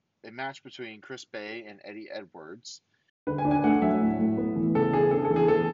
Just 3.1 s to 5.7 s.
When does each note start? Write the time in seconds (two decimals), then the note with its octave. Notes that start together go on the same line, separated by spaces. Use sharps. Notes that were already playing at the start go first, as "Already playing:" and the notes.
3.27 D3 B4
3.38 G#5
3.45 D4
3.51 G#5
3.64 A3 F#5
3.82 F#3 E5
4.01 A2
4.19 A2
4.37 B3
4.56 E3
4.74 C#3 A4
4.93 D4 G#4
5.11 B3 A4
5.25 A4
5.30 E3
5.36 G#4
5.48 E3 A4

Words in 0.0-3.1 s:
a match between Chris Bey and Eddie Edwards.